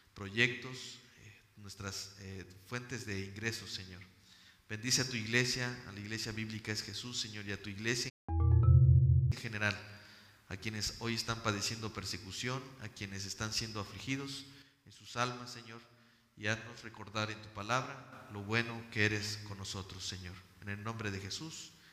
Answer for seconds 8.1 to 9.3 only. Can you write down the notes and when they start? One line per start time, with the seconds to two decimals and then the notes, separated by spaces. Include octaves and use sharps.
8.29 E2
8.40 A#2
8.52 F2
8.63 C3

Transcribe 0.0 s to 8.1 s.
proyectos, eh, nuestras fuentes de ingresos, Señor. Bendice a tu iglesia, a la iglesia bíblica es Jesús, Señor, y a tu iglesia